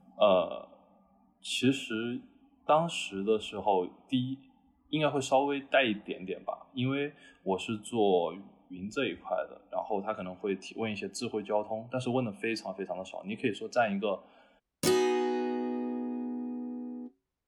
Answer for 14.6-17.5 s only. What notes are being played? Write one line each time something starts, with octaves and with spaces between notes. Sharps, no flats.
B3 D#4 F#4 G#4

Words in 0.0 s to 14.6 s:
呃，其实当时的时候，第一应该会稍微带一点点吧，因为我是做云这一块的，然后他可能会提问一些智慧交通，但是问的非常非常的少，你可以说占一个